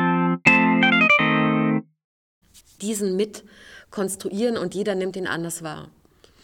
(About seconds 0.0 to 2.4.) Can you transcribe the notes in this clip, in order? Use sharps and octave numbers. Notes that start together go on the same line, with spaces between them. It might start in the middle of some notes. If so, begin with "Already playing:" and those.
Already playing: F3 C4 A5
F3 A3 C4 A5
G5
F5
D#5
D5
D#3 A3 C4 D#5